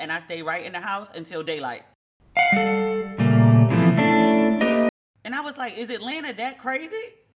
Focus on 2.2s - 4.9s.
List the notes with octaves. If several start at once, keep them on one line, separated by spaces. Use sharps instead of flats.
F5 F#5
G3 A4
A#2 C#3 G3 A3 A#3
C3 E3 F3 A3 B3
A3 C#4 D4 E4 A4
A3 A#3 G4 B4 D#5